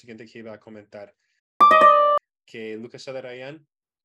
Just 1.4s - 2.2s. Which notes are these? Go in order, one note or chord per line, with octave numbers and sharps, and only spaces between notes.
D6
D#5
D5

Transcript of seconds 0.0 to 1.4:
siguiente que iba a comentar,